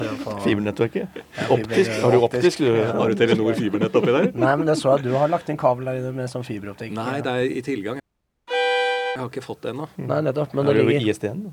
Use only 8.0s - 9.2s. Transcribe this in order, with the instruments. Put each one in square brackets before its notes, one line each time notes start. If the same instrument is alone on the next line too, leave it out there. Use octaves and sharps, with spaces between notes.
[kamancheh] B4 G5